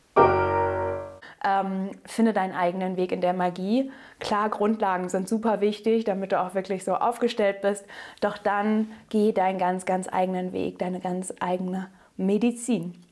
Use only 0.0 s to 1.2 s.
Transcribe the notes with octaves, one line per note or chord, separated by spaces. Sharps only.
F#1 F#4 A#4 G5 D6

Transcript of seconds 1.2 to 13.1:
ähm, finde deinen eigenen Weg in der Magie. Klar, Grundlagen sind super wichtig, damit du auch wirklich so aufgestellt bist. Doch dann geh deinen ganz, ganz eigenen Weg, deine ganz eigene Medizin.